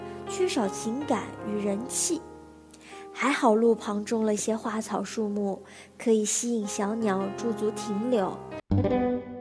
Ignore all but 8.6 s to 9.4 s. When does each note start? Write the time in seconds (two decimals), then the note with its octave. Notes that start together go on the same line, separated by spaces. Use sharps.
8.71 G2
8.78 B3
8.84 G3
8.90 B3